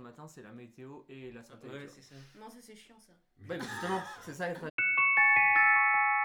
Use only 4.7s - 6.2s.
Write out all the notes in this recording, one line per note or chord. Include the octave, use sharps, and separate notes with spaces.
F#6 C#7 E7
C#6 C#7 E7
G#5 A6 C#7
G#5 B6 D#7
E6 A6 C#7
C#6
G#5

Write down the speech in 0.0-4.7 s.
le matin, c'est la météo et la santé Ouais tu c'est ça. Non, ça c'est chiant ça. Ouais, mais justement, c'est ça être Ouais.